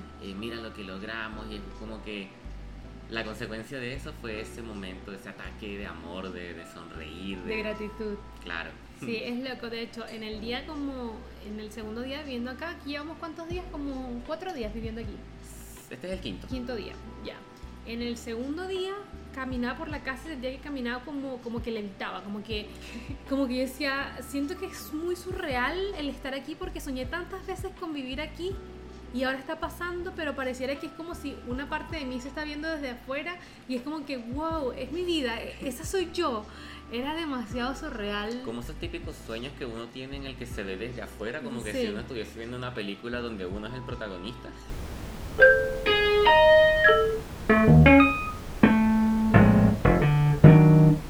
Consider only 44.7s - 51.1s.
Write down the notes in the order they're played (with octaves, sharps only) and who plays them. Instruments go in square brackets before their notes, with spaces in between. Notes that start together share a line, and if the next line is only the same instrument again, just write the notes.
[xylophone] A4 C5 G6
[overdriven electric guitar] G#4
[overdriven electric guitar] D#5 [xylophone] A#5
[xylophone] A4 E6 G#6
[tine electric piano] A3
D#2
C#4
D#6
[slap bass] A3
A#1 A2 C3 G#3
F1
D3
D#3 F#3 D4